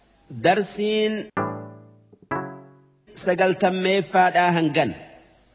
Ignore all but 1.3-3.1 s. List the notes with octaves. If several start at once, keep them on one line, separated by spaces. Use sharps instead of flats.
A2 E3 G3 D4
C#3 F#3 E4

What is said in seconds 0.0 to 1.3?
Darsiin